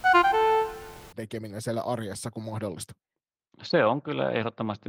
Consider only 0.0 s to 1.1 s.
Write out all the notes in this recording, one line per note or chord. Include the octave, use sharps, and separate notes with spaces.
F#5
F4
G5
A4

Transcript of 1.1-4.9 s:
tekeminen siellä arjessa kuin mahdollista. Se on kyllä ehdottomasti